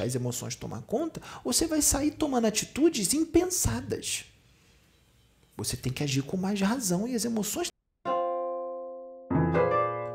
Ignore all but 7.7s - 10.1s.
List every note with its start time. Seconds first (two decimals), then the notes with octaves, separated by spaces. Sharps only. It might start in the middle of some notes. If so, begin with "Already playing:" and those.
8.05 C4 F4
9.30 F2 E3
9.54 A#2 G#4 B4 C5
9.71 D5